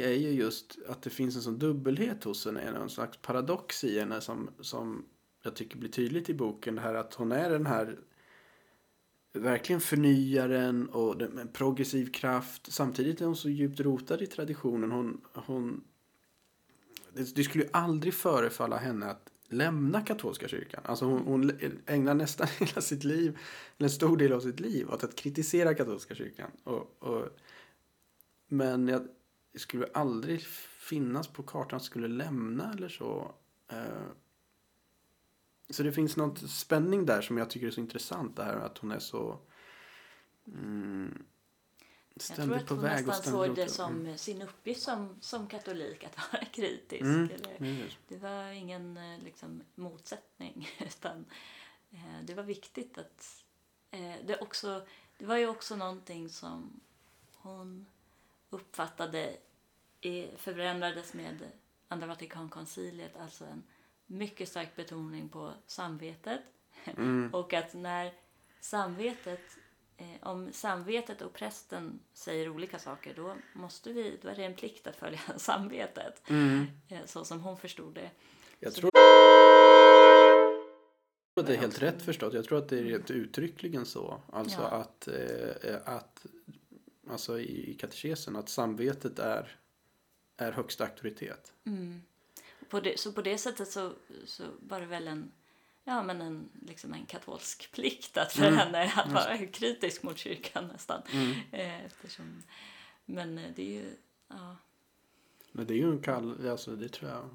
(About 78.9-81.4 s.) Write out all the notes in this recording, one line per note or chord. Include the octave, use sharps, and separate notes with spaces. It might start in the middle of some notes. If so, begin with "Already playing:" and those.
D#4 A4 B4 C5